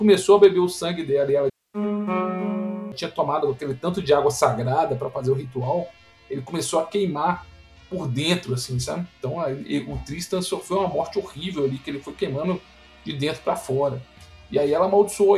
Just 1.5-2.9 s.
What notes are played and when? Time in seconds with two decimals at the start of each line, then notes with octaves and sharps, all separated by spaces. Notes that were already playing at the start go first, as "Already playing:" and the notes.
1.74 G#3
2.07 F#3
2.39 G#3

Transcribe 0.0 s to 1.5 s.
começou a beber o sangue dela e ela